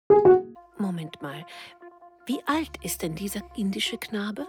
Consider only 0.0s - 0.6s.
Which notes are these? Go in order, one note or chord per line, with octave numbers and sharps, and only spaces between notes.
G#4
F#4